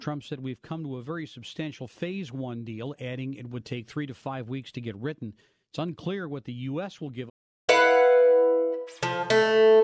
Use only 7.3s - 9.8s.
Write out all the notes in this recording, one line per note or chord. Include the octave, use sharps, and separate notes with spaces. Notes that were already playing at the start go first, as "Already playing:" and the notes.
E4 B4 F5 F#5
F3
A3